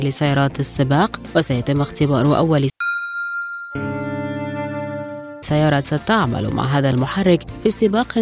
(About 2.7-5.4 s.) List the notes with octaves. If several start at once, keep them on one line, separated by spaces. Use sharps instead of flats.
F6
G#2 C#3 D4